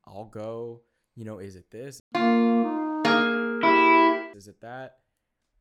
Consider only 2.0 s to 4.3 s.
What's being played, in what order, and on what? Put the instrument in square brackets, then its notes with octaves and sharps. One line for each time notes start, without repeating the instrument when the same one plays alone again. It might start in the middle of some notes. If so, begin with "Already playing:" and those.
[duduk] A#3 [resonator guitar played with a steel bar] F4
[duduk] D#4
[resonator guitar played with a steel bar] A#3 G#4
[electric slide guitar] E4 [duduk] G4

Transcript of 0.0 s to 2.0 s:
I'll go. You know, is it this?